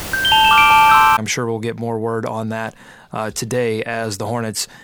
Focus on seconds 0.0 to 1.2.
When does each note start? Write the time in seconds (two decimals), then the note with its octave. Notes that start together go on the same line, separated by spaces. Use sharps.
0.13 G6
0.25 G7
0.32 A5 F7
0.45 E7
0.51 D6 F6
0.58 D7
0.71 A5
0.89 C6 E6 G6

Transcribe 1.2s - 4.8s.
I'm sure we'll get more word on that uh, today as the Hornets